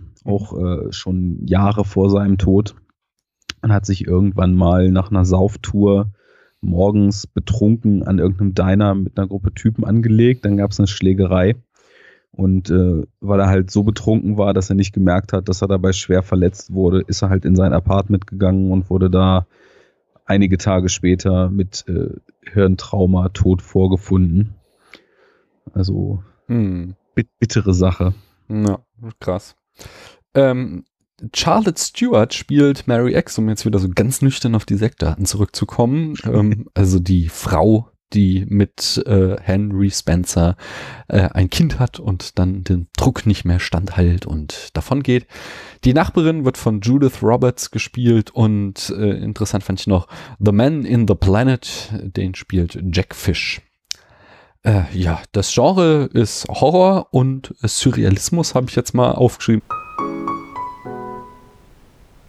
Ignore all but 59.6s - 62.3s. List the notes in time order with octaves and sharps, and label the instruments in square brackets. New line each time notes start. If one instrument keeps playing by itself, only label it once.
[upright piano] D#6
E3 G#3 C#4 C#6
C#6
B5
B2 G#3 B3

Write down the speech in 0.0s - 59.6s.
Auch äh, schon Jahre vor seinem Tod. Und hat sich irgendwann mal nach einer Sauftour morgens betrunken an irgendeinem Diner mit einer Gruppe Typen angelegt. Dann gab es eine Schlägerei. Und äh, weil er halt so betrunken war, dass er nicht gemerkt hat, dass er dabei schwer verletzt wurde, ist er halt in sein Apartment gegangen und wurde da einige Tage später mit äh, Hirntrauma tot vorgefunden. Also Hm. Bittere Sache. Ja, krass. Ähm, Charlotte Stewart spielt Mary X, um jetzt wieder so ganz nüchtern auf die Sektdaten zurückzukommen. ähm, also die Frau die mit äh, Henry Spencer äh, ein Kind hat und dann den Druck nicht mehr standhält und davon geht. Die Nachbarin wird von Judith Roberts gespielt und äh, interessant fand ich noch The Man in the Planet, den spielt Jack Fish. Äh, ja, das Genre ist Horror und Surrealismus habe ich jetzt mal aufgeschrieben.